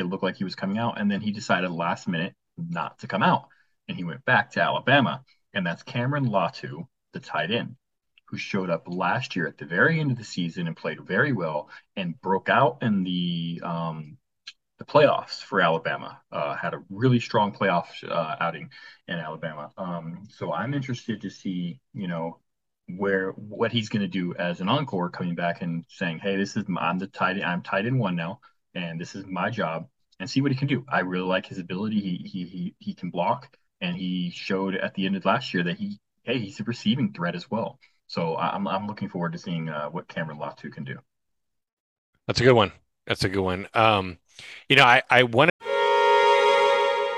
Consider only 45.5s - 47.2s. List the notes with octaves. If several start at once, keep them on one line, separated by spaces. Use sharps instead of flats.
G#4 A#4 B4 C#5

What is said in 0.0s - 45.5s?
looked like he was coming out. And then he decided last minute not to come out. And he went back to Alabama. And that's Cameron Latu, the tight end, who showed up last year at the very end of the season and played very well and broke out in the um, the playoffs for Alabama. Uh, had a really strong playoff uh, outing in Alabama. Um, so I'm interested to see, you know, where what he's going to do as an encore, coming back and saying, "Hey, this is I'm the tight I'm tight in one now, and this is my job." And see what he can do. I really like his ability. He he he he can block, and he showed at the end of last year that he hey he's a receiving threat as well. So I'm I'm looking forward to seeing uh, what Cameron Latu can do. That's a good one. That's a good one. Um, you know, I, I want